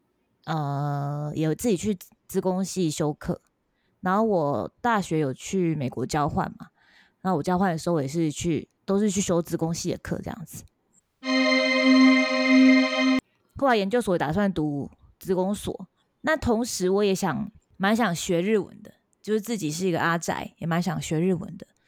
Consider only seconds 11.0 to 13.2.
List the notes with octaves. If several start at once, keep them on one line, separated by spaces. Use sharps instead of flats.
C4 D#5 C6 C7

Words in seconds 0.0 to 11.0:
呃，有自己去资工系修课，然后我大学有去美国交换嘛，然后我交换的时候也是去，都是去修资工系的课这样子。